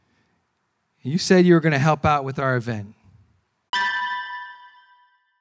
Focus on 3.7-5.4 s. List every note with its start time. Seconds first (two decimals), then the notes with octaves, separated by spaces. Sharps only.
3.73 B5 G6 A6